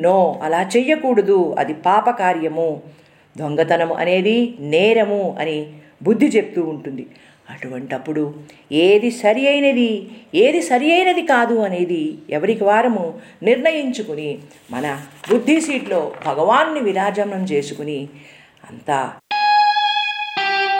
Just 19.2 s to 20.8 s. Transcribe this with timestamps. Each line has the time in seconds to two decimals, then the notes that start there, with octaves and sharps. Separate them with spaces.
19.32 G#5
20.37 G4